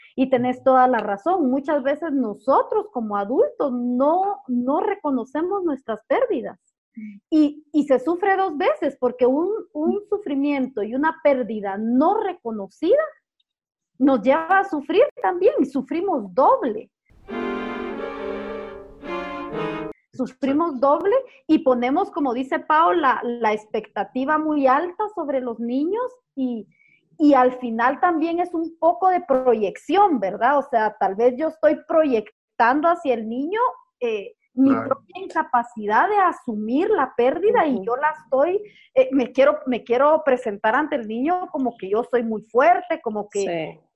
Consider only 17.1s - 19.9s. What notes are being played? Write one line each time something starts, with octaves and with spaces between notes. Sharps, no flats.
G#3 A3 B3 D4 F4 G4
G#3 C#4 G4 A4 A#4 D5
F#3 C#4 D4 F4
D#3 E3 G#3 A3 D#4 A4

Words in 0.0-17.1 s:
Y tenés toda la razón, muchas veces nosotros como adultos no, no reconocemos nuestras pérdidas. Y, y, se sufre dos veces, porque un, un sufrimiento y una pérdida no reconocida nos lleva a sufrir también y sufrimos doble